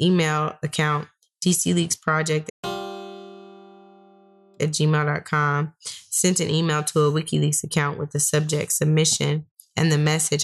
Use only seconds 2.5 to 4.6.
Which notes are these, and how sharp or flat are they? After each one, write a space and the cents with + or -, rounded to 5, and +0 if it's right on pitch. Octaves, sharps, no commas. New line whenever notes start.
G3 +0 F4 +10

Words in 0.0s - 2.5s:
email account, dcleaksproject